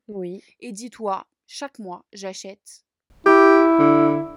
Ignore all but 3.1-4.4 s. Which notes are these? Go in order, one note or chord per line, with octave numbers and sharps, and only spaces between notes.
E4 G4
D3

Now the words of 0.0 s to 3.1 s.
Oui. Et dis-toi, chaque mois, j'achète